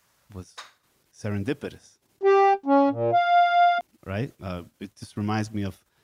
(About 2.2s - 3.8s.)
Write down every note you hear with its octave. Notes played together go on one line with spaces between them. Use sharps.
G4
C#4
A#2
F5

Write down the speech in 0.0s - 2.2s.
was serendipitous,